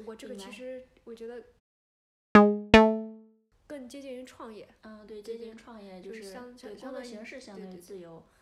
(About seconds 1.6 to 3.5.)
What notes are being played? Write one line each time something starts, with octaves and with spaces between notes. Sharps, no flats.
G#3
A3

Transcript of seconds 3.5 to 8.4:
更接近于创业。嗯，对，接近创业就是相对工作形式相对自由，